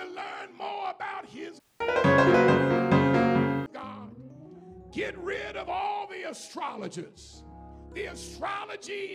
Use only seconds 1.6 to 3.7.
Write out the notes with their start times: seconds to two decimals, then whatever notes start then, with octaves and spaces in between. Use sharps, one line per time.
1.80 A#4
1.88 B4
1.96 C5
2.04 C#3 C#5
2.18 C5
2.27 F#3 A#3
2.34 B4
2.48 C#3 C5
2.70 F#3 A#3
2.91 C#3 C5
3.13 F#3 A#3
3.35 C#3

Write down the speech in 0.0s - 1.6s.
learn more about his